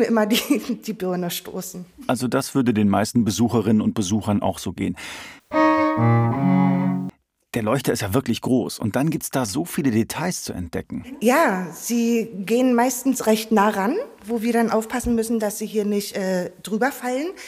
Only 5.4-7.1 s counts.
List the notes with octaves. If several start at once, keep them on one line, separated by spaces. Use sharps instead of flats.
D#4 C#5
A#2
C#3 F#3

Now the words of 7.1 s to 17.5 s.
Der Leuchter ist ja wirklich groß und dann gibt es da so viele Details zu entdecken. Ja, sie gehen meistens recht nah ran, wo wir dann aufpassen müssen, dass sie hier nicht äh, drüber fallen,